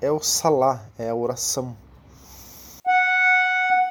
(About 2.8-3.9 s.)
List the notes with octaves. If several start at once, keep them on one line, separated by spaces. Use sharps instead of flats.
F#5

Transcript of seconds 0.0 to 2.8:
é o salá, é a oração.